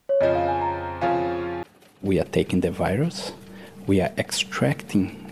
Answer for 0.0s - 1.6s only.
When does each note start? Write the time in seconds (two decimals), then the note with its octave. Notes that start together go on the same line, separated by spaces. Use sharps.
0.09 C#5
0.21 F2 C#3 F3 D#5
0.35 F5
0.48 G#5
0.62 A#5
1.01 F2 C#3 F3 C#4 F4 F5